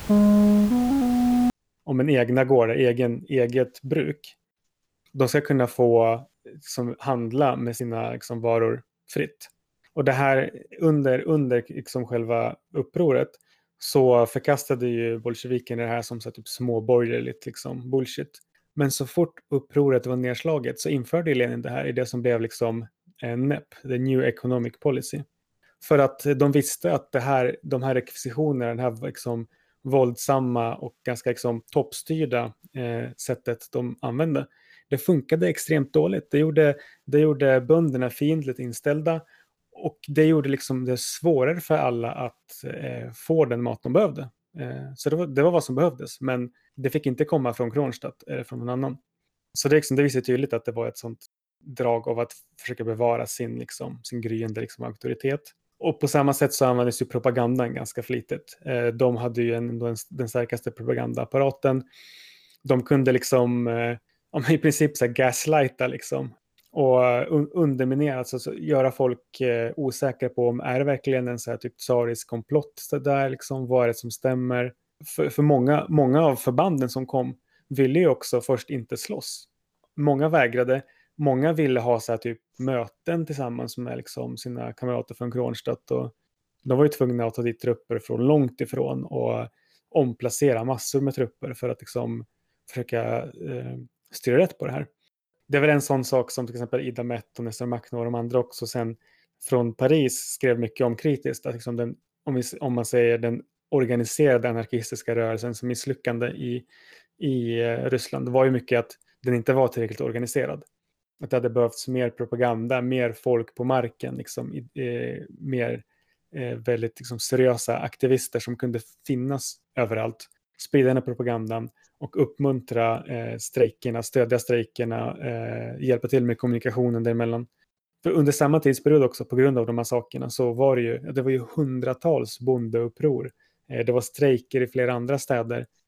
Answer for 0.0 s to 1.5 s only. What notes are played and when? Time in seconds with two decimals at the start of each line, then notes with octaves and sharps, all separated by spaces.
0.09 G#3
0.70 B3
0.90 C#4
1.01 B3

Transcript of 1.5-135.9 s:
om en egna gårdar, egen, eget bruk, de ska kunna få liksom, handla med sina liksom, varor fritt. Och det här under, under liksom själva upproret så förkastade ju bolsjevikerna det här som så typ småborgerligt liksom bullshit. Men så fort upproret var nedslaget så införde Lenin det här i det som blev liksom NEP, the New Economic Policy. För att de visste att det här, de här rekvisitionerna, det här liksom våldsamma och ganska liksom toppstyrda eh, sättet de använde, det funkade extremt dåligt. Det gjorde, det gjorde bönderna fiendligt inställda och det gjorde liksom det svårare för alla att eh, få den mat de behövde. Eh, så det var, det var, vad som behövdes, men det fick inte komma från Kronstadt eller från någon annan. Så det, liksom, det visar tydligt att det var ett sånt drag av att försöka bevara sin, liksom, sin gryende liksom, auktoritet. Och på samma sätt så användes ju propagandan ganska flitigt. Eh, de hade ju en, den, den starkaste propagandaapparaten. De kunde liksom eh, i princip så här gaslighta liksom, och eh, underminera, alltså göra folk eh, osäkra på om är det verkligen en så här typ tsarisk komplott så där, liksom, vad är det som stämmer? För, för många, många av förbanden som kom ville ju också först inte slåss. Många vägrade, många ville ha så här typ möten tillsammans med liksom sina kamrater från Kronstadt och de var ju tvungna att ta dit trupper från långt ifrån och omplacera massor med trupper för att liksom försöka eh, styra rätt på det här det är väl en sån sak som till exempel Ida Mett och Nestor Makhno och de andra också sen från Paris skrev mycket om kritiskt. Att liksom den, om, vi, om man säger den organiserade anarkistiska rörelsens misslyckande i, i eh, Ryssland var ju mycket att den inte var tillräckligt organiserad. Att det hade behövts mer propaganda, mer folk på marken, liksom, eh, mer eh, väldigt liksom, seriösa aktivister som kunde finnas överallt, sprida den här propagandan och uppmuntra eh, strejkerna, stödja strejkerna, eh, hjälpa till med kommunikationen däremellan. För under samma tidsperiod också, på grund av de här sakerna, så var det ju, det var ju hundratals bondeuppror. Eh, det var strejker i flera andra städer.